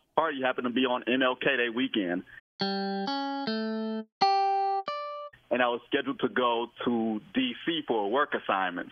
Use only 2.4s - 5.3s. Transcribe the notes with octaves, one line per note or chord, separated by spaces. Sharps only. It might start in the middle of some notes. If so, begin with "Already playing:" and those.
G3
C#4
A3
G4
D5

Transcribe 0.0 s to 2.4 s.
party happened to be on MLK Day weekend,